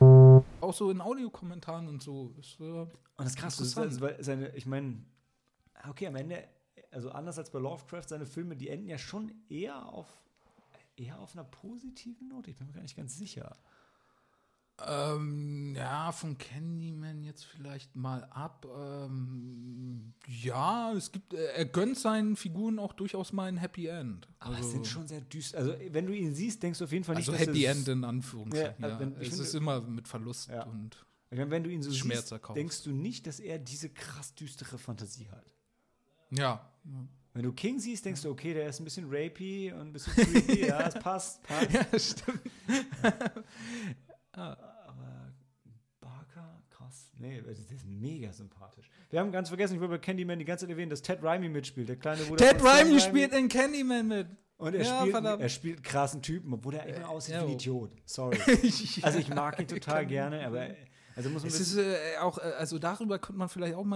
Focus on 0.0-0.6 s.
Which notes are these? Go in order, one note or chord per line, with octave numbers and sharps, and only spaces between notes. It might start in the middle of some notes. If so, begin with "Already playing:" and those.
C3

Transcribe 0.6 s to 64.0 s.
auch so in Audiokommentaren und so. Ist, äh, Und das Krasse ist, weil seine, ich meine, okay, am Ende, also anders als bei Lovecraft, seine Filme, die enden ja schon eher auf, eher auf einer positiven Note. Ich bin mir gar nicht ganz sicher. Ähm, ja, von Candyman jetzt vielleicht mal ab. Ähm, ja, es gibt, äh, er gönnt seinen Figuren auch durchaus mal ein Happy End. Aber es sind schon sehr düster. Also, wenn du ihn siehst, denkst du auf jeden Fall nicht, also dass Happy End in Anführungszeichen. Ja, Ja, wenn- es ist immer mit Verlust Ja. und meine, wenn du ihn so Schmerz siehst, erkauft. denkst du nicht, dass er diese krass düstere Fantasie hat. ja. Wenn du King siehst, denkst du, okay, der ist ein bisschen rapey und ein bisschen creepy. ja, es passt, passt. Ja, stimmt. Aber Barker, krass. Nee, das ist mega sympathisch. Wir haben ganz vergessen, ich wollte bei Candyman die ganze Zeit erwähnen, dass Ted Raimi mitspielt, der kleine Bruder Ted Raimi spielt in Candyman mit. Und er, Ja, spielt, verdammt. er spielt einen krassen Typen, obwohl er immer aussieht ja, wie ein. Idiot. Sorry. Also ich mag ihn total gerne, aber also muss man Es ist äh, auch, äh, also darüber könnte man vielleicht auch mal